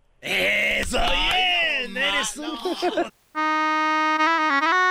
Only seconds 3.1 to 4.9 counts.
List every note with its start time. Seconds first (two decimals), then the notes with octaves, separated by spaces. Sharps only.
3.37 D#4
4.19 D#4
4.27 E4
4.39 D#4
4.50 C#4
4.62 D#4
4.67 E4
4.72 F#4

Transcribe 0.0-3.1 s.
¡Eso! ¡Bien! ¡Eres un